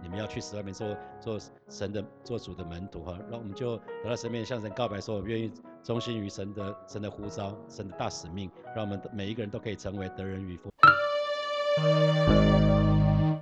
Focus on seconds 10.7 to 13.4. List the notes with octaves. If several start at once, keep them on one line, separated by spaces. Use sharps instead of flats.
D5 E6 F6
D#3
G#1 G#2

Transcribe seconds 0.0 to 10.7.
你们要去使外面做做神的、做主的门徒哈。那我们就得到神面向神告白，说我愿意。忠心于神的神的呼召，神的大使命，让我们每一个人都可以成为得人与福。